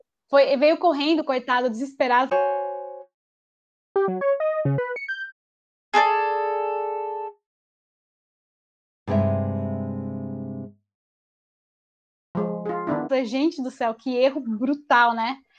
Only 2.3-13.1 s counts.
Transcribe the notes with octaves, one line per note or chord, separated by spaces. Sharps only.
F#4 C5 C#5 G#5
G4
F#3
C#5
D#5
C#3
B4
C#7
G6
G#4 A4 B4 D5
G2 C3 G#3 D#4 E5
F3 G#3
F4 G#4
D#3 B3 D4 E4